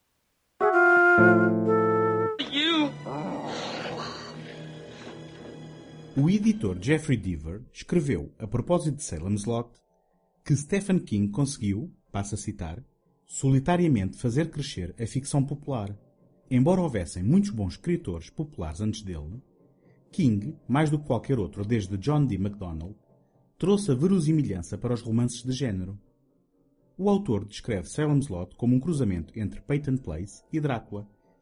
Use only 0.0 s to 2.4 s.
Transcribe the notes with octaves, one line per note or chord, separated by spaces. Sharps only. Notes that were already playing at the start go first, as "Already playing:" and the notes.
F#4 G#4 E5 F#5
F4
A2 F3
A4